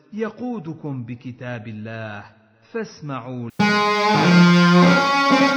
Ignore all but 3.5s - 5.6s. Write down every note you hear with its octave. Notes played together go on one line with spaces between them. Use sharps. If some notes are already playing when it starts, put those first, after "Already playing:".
G#3
D#3
F3
C4
C#4
C4
C#4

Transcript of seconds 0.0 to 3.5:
يقودكم بكتاب الله فاسمعوا